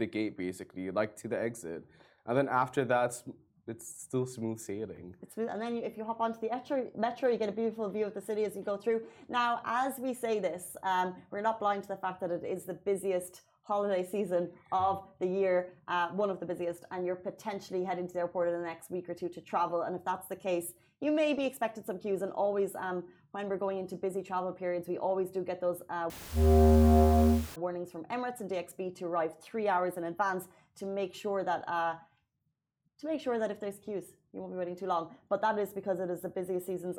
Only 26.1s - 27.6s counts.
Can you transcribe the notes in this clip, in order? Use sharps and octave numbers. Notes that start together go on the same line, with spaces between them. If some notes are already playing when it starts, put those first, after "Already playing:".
D#2